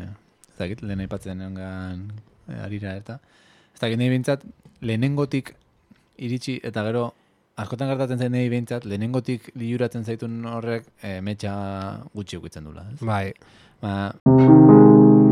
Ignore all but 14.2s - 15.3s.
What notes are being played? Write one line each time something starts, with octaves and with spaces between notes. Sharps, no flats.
C3
D#3
G#3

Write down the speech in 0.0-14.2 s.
ez dakit, lehen aipatzen egongan e, arira eta. Ez dakit nahi bintzat, lehenengotik iritsi eta gero, askotan gertatzen zen nahi bintzat, lehenengotik liuratzen zaitun horrek e, metxa gutxi ukitzen dula. Ez? Bai, Ba,